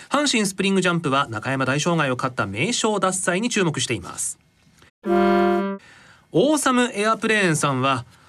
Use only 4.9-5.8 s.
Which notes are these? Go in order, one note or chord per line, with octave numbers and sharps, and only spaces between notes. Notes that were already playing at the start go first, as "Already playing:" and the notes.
G3 F4